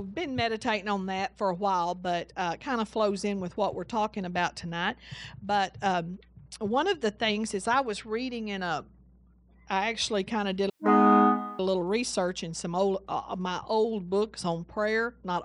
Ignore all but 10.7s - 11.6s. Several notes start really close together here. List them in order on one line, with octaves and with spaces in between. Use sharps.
D#4 G#3 B3